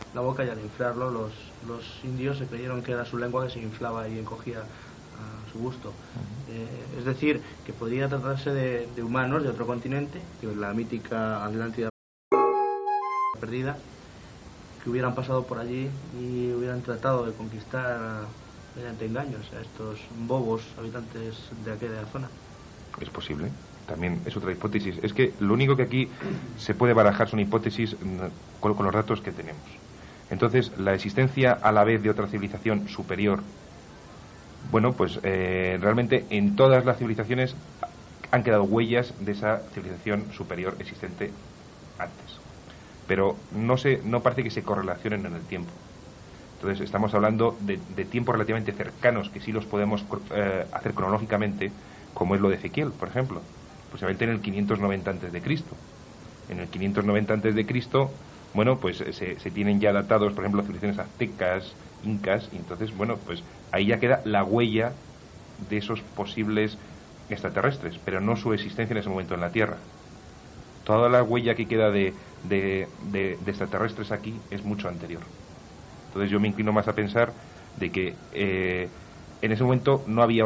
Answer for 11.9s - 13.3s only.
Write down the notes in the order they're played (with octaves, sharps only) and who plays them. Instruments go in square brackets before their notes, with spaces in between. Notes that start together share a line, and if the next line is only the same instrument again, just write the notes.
[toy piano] G4 A#4 [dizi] G#5
[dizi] G#5
G#5
C6